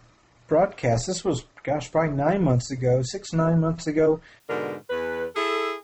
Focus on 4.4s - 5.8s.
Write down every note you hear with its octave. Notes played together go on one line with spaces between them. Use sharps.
G#2 B2 D3 A#4
E2 B4
E4 G#4 A4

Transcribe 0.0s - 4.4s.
broadcasts. This was, gosh, probably nine months ago, six nine months ago